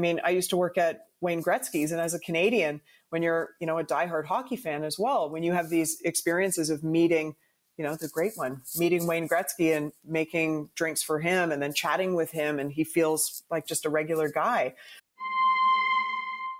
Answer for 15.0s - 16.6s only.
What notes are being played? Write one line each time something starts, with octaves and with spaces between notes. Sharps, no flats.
C6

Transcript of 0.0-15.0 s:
mean, I used to work at Wayne Gretzky's, and as a Canadian, when you're, you know, a diehard hockey fan as well, when you have these experiences of meeting, you know, the great one, meeting Wayne Gretzky and making drinks for him, and then chatting with him, and he feels like just a regular guy.